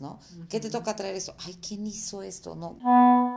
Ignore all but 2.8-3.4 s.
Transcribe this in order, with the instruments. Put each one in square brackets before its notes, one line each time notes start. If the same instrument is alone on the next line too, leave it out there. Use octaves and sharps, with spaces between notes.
[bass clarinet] B3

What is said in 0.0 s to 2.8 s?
¿no? ¿Qué te toca traer eso? Ay, ¿quién hizo esto? No,